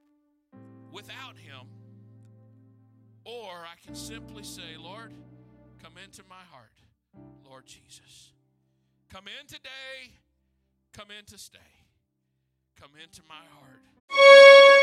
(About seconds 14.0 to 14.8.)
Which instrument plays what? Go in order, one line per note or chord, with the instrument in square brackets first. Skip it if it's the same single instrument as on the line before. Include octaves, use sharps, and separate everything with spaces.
[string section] C#5 C#6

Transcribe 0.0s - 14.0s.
without Him. Or I can simply say, Lord, come into my heart, Lord Jesus. Come in today, come in to stay. Come into my heart,